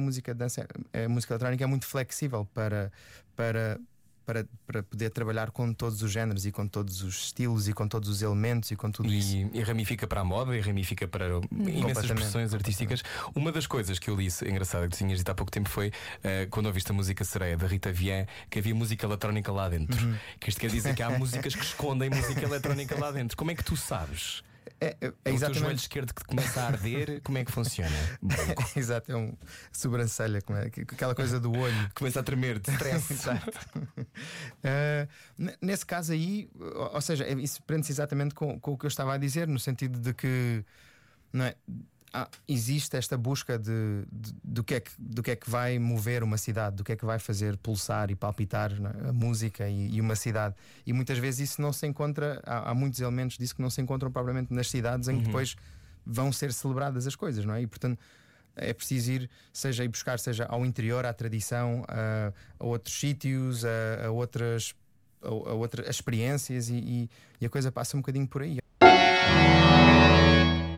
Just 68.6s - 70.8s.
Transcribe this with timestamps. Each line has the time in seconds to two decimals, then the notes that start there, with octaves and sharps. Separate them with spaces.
68.82 F#4 C#5 F5 F#5 A5
69.24 E2 D3 G3